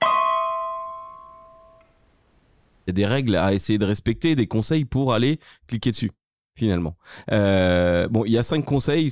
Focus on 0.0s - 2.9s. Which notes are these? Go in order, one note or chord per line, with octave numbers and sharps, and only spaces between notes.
E5 C6 C#6 D#6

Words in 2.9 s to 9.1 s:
a des règles à essayer de respecter, des conseils pour aller cliquer dessus. Finalement. Euh, bon, il y a cinq conseils.